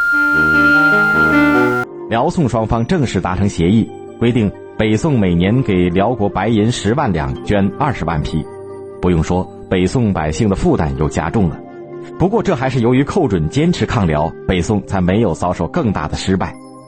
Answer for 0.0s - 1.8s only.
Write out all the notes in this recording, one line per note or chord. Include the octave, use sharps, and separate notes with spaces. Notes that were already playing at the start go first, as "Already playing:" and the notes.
Already playing: F6
D4
D#2
D4
D#3
G#3
D#2
D4
B2